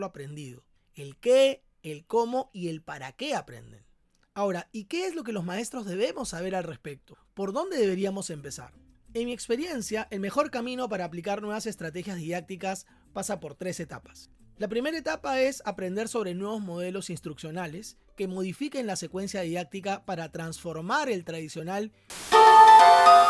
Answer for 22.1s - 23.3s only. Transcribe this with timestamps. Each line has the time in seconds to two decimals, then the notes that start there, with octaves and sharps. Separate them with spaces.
22.32 F#4 A4 A#4 D#5
22.47 A4 A5
22.67 A5 B5
22.79 G4 C5 F5 F#5
23.06 F5 D#6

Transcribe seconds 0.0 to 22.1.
lo aprendido. El qué, el cómo y el para qué aprenden. Ahora, ¿y qué es lo que los maestros debemos saber al respecto? ¿Por dónde deberíamos empezar? En mi experiencia, el mejor camino para aplicar nuevas estrategias didácticas pasa por tres etapas. La primera etapa es aprender sobre nuevos modelos instruccionales que modifiquen la secuencia didáctica para transformar el tradicional